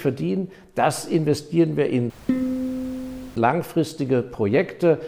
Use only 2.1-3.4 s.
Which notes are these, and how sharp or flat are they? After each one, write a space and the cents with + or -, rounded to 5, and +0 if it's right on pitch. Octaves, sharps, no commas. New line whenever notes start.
C4 -30